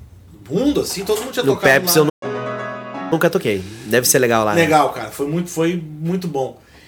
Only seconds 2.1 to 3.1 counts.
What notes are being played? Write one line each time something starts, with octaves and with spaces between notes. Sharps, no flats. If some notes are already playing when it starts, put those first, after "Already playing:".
B2 G#3 B3 C#5
B4 D#5
C#5 E5
C#5 E5
F#3 C#4 E5 G#5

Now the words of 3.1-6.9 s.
nunca toquei. Deve ser legal lá. né? Legal, cara. Foi muito, foi muito bom.